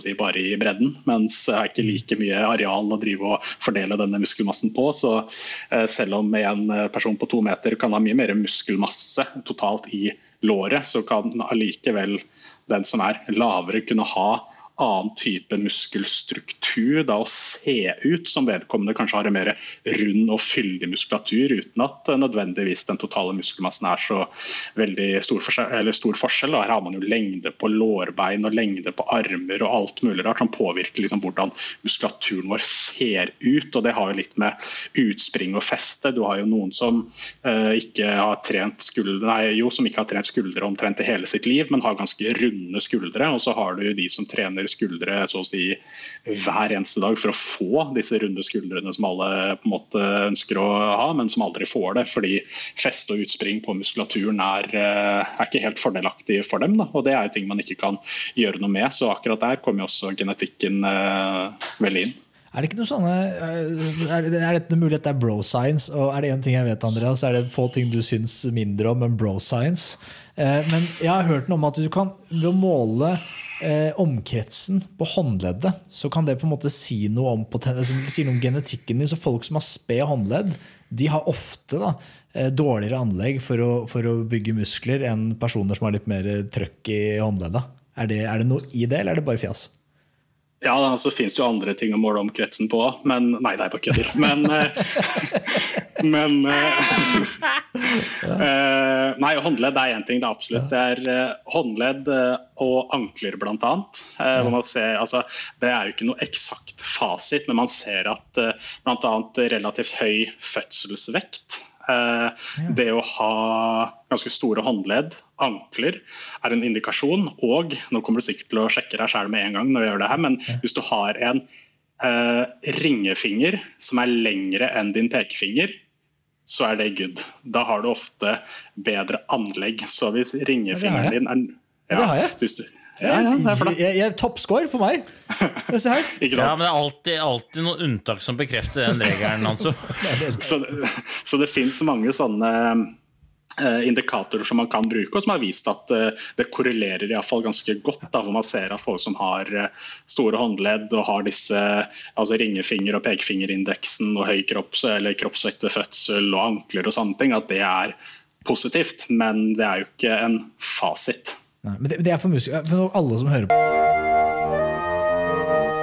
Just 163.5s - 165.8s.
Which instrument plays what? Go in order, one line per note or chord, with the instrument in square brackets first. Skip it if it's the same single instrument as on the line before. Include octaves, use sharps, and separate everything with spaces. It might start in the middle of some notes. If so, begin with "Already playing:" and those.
Already playing: [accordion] D#3 F5
D#2
D#2
D#3
D#2
D5
F3 D#5
F2
F2
D#3
D2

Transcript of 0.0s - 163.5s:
si, bare i bredden, mens det er ikke like mye areal å drive og fordele denne muskelmassen på. Så eh, selv om en eh, person på to meter kan ha mye mer muskelmasse totalt i låret, så kan allikevel den som er lavere kunne ha annen type muskelstruktur da, å se ut som vedkommende kanskje har en mer rund og fyldig muskulatur, uten at nødvendigvis den totale muskelmassen er så veldig stor forskjell. Stor forskjell. Her har man jo lengde på lårbein og lengde på armer og alt mulig rart som påvirker liksom hvordan muskulaturen vår ser ut. og Det har jo litt med utspring og feste. Du har jo noen som eh, ikke har trent skuldre, nei, jo, som ikke har trent skuldre omtrent i hele sitt liv, men har ganske runde skuldre. Og så har du jo de som trener skuldre så å si hver eneste dag for å få disse runde skuldrene som alle på en måte ønsker å ha, men som aldri får det fordi feste og utspring på muskulaturen er, eh, er ikke helt fordelaktig for dem. Da. Og det er jo ting man ikke kan gjøre noe med, så akkurat der kommer jo også genetikken eh, veldig inn. Er det ikke noe sånne eh, Er det, er det mulig at det er bro science? Og er det én ting jeg vet, Andreas, er det få ting du syns mindre om enn bro science. Eh, men jeg har hørt noe om at du kan ved å måle eh, omkretsen på håndleddet, så kan det på en måte si noe om, altså, si noe om genetikken din. Så folk som har sped håndledd, de har ofte da, eh, dårligere anlegg for å, for å bygge muskler enn personer som har litt mer trøkk i håndleddet. Er det, er det noe i det, eller er det bare fjas? Ja, altså, det finnes jo andre ting å måle om kretsen på òg, men Nei, det er bare kødder. Men, eh, men uh, Nei, håndledd er én ting, det er absolutt. Det er håndledd og ankler, blant annet. hvor man ser, altså, det er jo ikke noe eksakt fasit, men man ser at uh, bl.a. relativt høy fødselsvekt Det å ha ganske store håndledd, ankler, er en indikasjon. Og nå kommer du sikkert til å sjekke deg sjøl med en gang, når vi gjør det her, men hvis du har en eh, ringefinger som er lengre enn din pekefinger, så er det good. Da har du ofte bedre anlegg. Så hvis ringefingeren din er Ja, ja, er jeg, jeg, Toppscore på meg! Se her. Ikke Ja, men det er alltid, alltid noen unntak som bekrefter den regelen, altså. Så, det- så det fins mange sånne eh, indikatorer som man kan bruke, og som har vist at eh, det korrelerer i fall ganske godt. Da, hvor man ser at folk som har eh, store håndledd og har disse altså ringefinger- og pekefingerindeksen og høy kropps, eller kroppsvekt ved fødsel og ankler og sånne ting, at det er positivt. Men det er jo ikke en fasit. Nei, men det, det er for musikk, for alle som hører